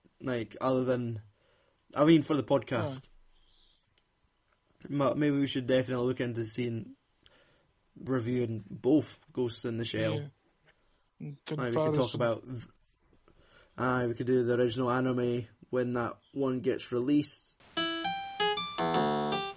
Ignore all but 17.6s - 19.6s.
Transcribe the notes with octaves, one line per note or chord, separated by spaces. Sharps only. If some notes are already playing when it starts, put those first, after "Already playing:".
E4
G5
G#4
D6
E2
D2
G4